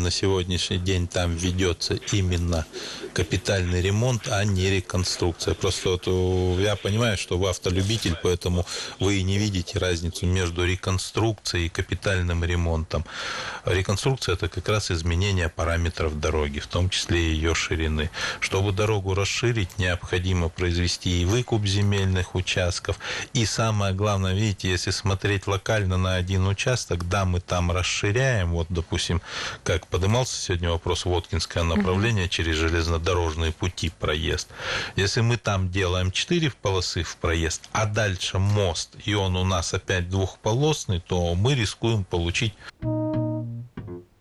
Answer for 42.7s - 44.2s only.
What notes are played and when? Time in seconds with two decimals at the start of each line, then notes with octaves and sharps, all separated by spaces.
42.82 A#2 D#4
43.13 A#2
43.77 G#2
43.87 F2